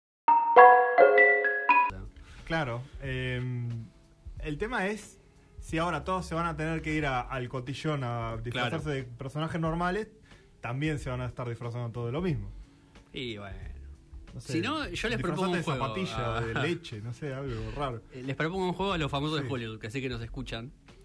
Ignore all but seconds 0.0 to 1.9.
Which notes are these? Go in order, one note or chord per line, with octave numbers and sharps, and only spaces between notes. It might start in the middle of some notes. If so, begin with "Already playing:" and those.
A#5
B4 F5 F#5 B5 C#6 G#6
G#4 C5 C#5 F5
B6
G#6
B5 D#7